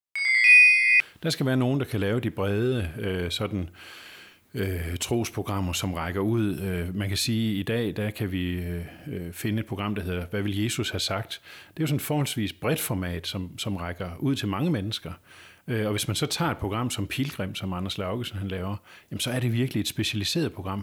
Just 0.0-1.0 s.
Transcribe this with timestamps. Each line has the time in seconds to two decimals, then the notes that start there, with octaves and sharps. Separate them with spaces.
0.15 C#7
0.25 C7
0.35 B6
0.44 D#7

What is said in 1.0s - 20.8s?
Der skal være nogen, der kan lave de brede, øh, sådan, øh, trosprogrammer, som rækker ud. Øh, man kan sige, at i dag der kan vi øh, øh, finde et program, der hedder Hvad vil Jesus have sagt? Det er jo sådan et forholdsvis bredt format, som, som rækker ud til mange mennesker. Øh, og hvis man så tager et program som Pilgrim, som Anders Laugesen han laver, jamen, så er det virkelig et specialiseret program.